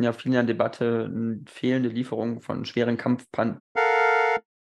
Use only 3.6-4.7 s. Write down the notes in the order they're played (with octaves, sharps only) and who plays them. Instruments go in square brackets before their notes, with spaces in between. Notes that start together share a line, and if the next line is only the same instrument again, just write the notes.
[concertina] A4 A#4 F5 F#5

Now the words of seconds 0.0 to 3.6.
ja viel in der Debatte äh, fehlende Lieferung von schweren Kampfpan